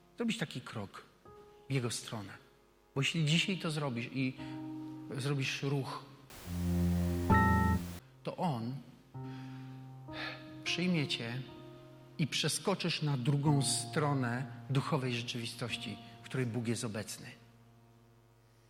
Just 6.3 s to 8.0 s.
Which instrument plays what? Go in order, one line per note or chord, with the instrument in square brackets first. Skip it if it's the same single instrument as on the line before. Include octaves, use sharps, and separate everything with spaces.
[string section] F2
[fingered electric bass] E2 A2 G3 [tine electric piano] A5 E6 A#6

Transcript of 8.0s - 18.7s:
to On przyjmie Cię i przeskoczysz na drugą stronę duchowej rzeczywistości, w której Bóg jest obecny.